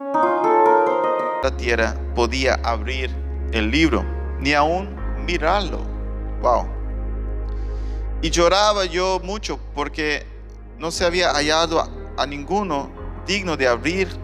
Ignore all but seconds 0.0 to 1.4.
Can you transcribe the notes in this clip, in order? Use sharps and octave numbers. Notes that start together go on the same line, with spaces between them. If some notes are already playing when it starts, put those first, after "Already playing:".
Already playing: C#4
D#4
F4
A4
A#4
C5
D#5
D#5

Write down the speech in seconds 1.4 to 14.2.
la tierra, podía abrir el libro, ni aún mirarlo. Wow. Y lloraba yo mucho porque no se había hallado a, ninguno digno de abrir